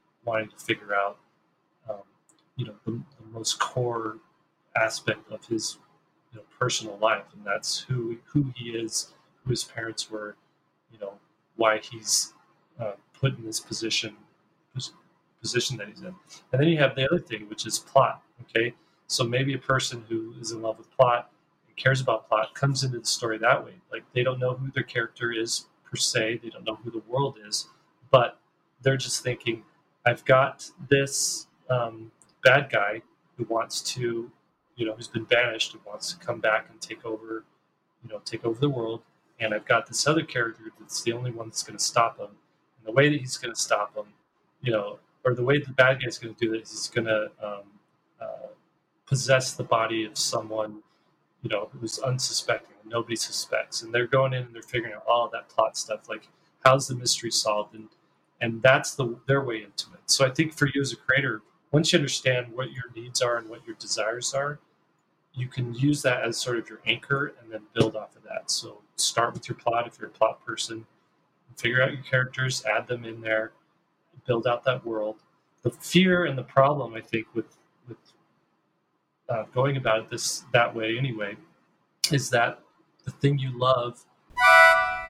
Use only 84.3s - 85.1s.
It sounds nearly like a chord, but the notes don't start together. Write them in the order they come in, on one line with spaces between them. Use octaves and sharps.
B5 F#5 D6 E5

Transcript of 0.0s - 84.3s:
wanting to figure out, um, you know, the, the most core aspect of his know, personal life, and that's who who he is, who his parents were, you know, why he's uh, put in this position position that he's in. And then you have the other thing, which is plot. Okay, so maybe a person who is in love with plot and cares about plot comes into the story that way. Like they don't know who their character is per se, they don't know who the world is, but they're just thinking, I've got this um, bad guy who wants to you know, who's been banished and wants to come back and take over, you know, take over the world. And I've got this other character that's the only one that's going to stop him. And the way that he's going to stop him, you know, or the way the bad guy's going to do it is he's going to um, uh, possess the body of someone, you know, who's unsuspecting. Nobody suspects, and they're going in and they're figuring out all that plot stuff, like how's the mystery solved, and and that's the their way into it. So I think for you as a creator, once you understand what your needs are and what your desires are, you can use that as sort of your anchor and then build off of that. So start with your plot if you're a plot person, figure out your characters, add them in there, build out that world. The fear and the problem, I think, with with uh, going about it this that way anyway, is that the thing you love,